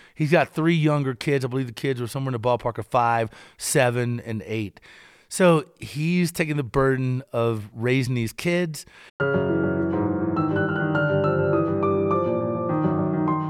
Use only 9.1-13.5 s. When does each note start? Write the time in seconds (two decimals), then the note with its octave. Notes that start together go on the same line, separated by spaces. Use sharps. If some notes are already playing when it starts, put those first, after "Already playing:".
9.20 C#3 F6
9.34 F#2
9.49 E3
9.63 F#2
9.78 E3
9.93 G#2
10.07 G#2
10.21 E3
10.36 D#3 E6
10.51 G2
10.56 F#6
10.65 G2 F6
10.76 D#3 F#6
10.94 D3 F6
11.09 G2
11.24 F3 E6
11.39 G2
11.53 E3 D#6
11.68 G2
11.82 G2 D6
11.97 E3
12.11 F3 D6
12.26 A#2
12.41 A#2
12.55 F3
12.69 D#3
12.84 F#2
12.99 F#2
13.13 D#3
13.27 D#3 C6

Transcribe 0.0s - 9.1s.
He's got three younger kids. I believe the kids were somewhere in the ballpark of five, seven, and eight. So he's taking the burden of raising these kids.